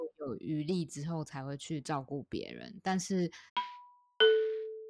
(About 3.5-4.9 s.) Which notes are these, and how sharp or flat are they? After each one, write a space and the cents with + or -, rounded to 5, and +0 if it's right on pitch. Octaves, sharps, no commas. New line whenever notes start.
B5 -10
A4 -5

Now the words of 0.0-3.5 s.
有余力之后才会去照顾别人。但是